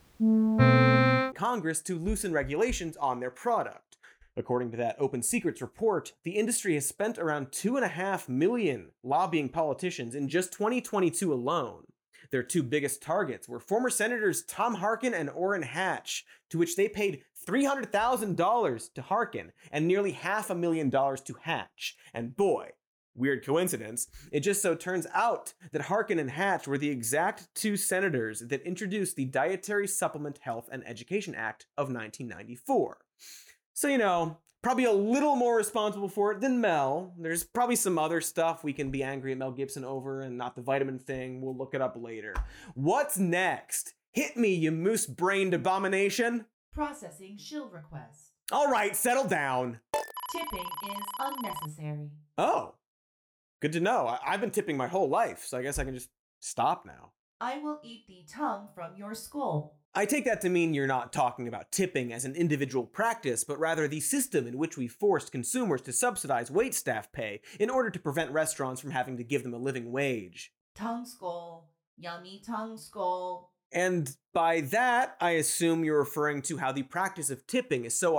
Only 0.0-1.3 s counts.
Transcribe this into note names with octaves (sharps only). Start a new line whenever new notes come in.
A3
B2 C4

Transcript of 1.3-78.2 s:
Congress to loosen regulations on their product. According to that Open Secrets report, the industry has spent around 2.5 million lobbying politicians in just 2022 alone. Their two biggest targets were former Senators Tom Harkin and Orrin Hatch, to which they paid $300,000 to Harkin and nearly half a million dollars to Hatch. And boy, weird coincidence, it just so turns out that Harkin and Hatch were the exact two senators that introduced the Dietary Supplement Health and Education Act of 1994. So, you know, probably a little more responsible for it than Mel. There's probably some other stuff we can be angry at Mel Gibson over and not the vitamin thing. We'll look it up later. What's next? Hit me, you moose brained abomination. Processing shill request. All right, settle down. Tipping is unnecessary. Oh, good to know. I- I've been tipping my whole life, so I guess I can just stop now. I will eat the tongue from your skull. I take that to mean you're not talking about tipping as an individual practice, but rather the system in which we forced consumers to subsidize waitstaff pay in order to prevent restaurants from having to give them a living wage. Tongue skull. Yummy tongue skull. And by that, I assume you're referring to how the practice of tipping is so